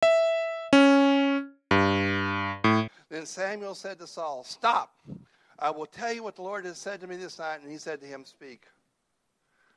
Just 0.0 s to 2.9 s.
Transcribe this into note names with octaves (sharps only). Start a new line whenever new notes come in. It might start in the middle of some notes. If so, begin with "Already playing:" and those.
E5
C#4
G2
A2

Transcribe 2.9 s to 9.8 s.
Then Samuel said to Saul, Stop. I will tell you what the Lord has said to me this night. And he said to him, Speak.